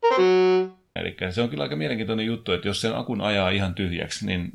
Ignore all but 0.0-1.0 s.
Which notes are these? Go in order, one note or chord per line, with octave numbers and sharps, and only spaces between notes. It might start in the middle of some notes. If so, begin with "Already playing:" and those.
A#4
C4
F#3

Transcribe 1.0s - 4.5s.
Eli se on kyllä aika mielenkiintoinen juttu, että jos sen akun ajaa ihan tyhjäksi, niin,